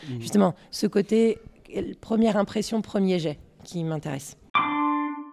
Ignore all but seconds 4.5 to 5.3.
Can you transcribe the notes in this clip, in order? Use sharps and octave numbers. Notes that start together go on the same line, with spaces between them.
D4 C6 D6